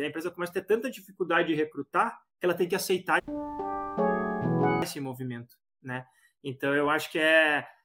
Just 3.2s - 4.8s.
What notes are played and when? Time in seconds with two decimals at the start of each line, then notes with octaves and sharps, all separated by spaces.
3.28 D4
3.59 G4
3.97 F#3 A3 G#4 C#5
4.41 B2 E3 B3 E4
4.59 C#4 G#4 F#5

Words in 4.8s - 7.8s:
esse movimento, né? Então eu acho que é